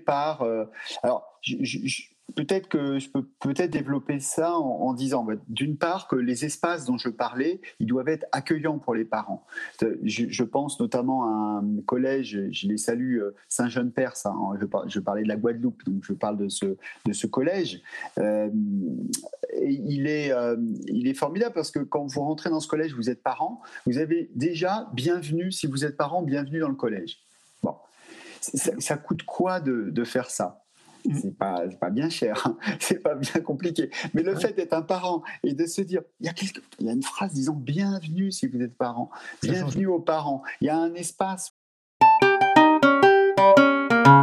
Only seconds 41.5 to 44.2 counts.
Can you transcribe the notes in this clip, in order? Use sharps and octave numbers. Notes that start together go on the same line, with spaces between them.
A5
G4
G5
D#4
C#4
G4
G3
C#4
A#3
C#3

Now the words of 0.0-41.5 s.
par. alors, je, peut-être que je peux peut-être développer ça en, disant, bah, d'une part, que les espaces dont je parlais, ils doivent être accueillants pour les parents. Je, pense notamment à un collège, je les salue, euh, Saint-Jean-Perse, hein, je, parlais de la Guadeloupe, donc je parle de ce, de ce collège. Euh, il, est, euh, il est formidable parce que quand vous rentrez dans ce collège, vous êtes parent, vous avez déjà bienvenue, si vous êtes parent, bienvenue dans le collège. Bon. Ça, coûte quoi de, de faire ça? C'est pas pas bien cher, hein. c'est pas bien compliqué. Mais le fait d'être un parent et de se dire, il y a il y a une phrase disant bienvenue si vous êtes parent, bienvenue aux parents. Il y a un espace